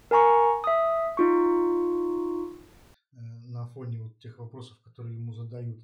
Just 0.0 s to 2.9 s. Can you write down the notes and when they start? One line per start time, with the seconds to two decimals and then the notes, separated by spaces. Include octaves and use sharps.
0.11 A#4 G#5 A#5 C#6
0.64 E5 D#6
1.17 D#4 F4 C#6